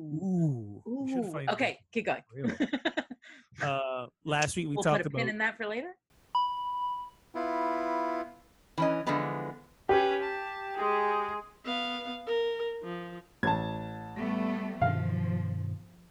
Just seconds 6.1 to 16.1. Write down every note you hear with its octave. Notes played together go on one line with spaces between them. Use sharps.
B5
B3 E4 F4
E3 C#4 D#5
D3 E3 F3 G#3 B3
C#4 G4 B4
A5
G#3 G#4
B3 F5
A#4
F3
A1 A5 G#6
G3 A3 B3
G2 B2 D#3 F3 F5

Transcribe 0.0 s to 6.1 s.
Ooh. Ooh, Ooh. find Okay, keep going. Really? Uh, last week we we'll put talked a pin about in that for later.